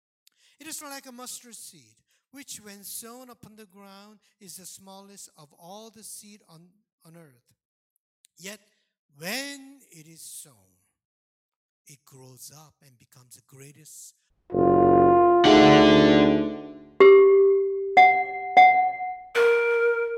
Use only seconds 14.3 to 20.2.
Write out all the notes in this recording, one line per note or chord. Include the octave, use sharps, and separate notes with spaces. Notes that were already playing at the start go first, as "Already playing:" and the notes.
F#1 F4
D2 D4 D#4 G#4 E5 F#5
G4
F#5
F#5
A#4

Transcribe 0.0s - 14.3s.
It is like a mustard seed, which when sown upon the ground is the smallest of all the seed on, on earth. Yet when it is sown, it grows up and becomes the greatest